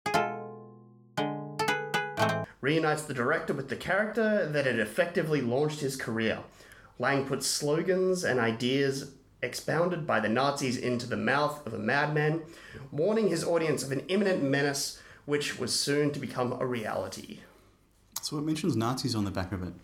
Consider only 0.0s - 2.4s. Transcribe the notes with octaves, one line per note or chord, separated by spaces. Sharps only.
G#4
B2 G#3 F4 A4
D3 G#3
A4
G#4 B4
G#4 B4
A2 E3 G#3 A3 C4
C4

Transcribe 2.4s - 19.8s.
reunites the director with the character that had effectively launched his career. Lang puts slogans and ideas expounded by the Nazis into the mouth of a madman, warning his audience of an imminent menace which was soon to become a reality. So it mentions Nazis on the back of it.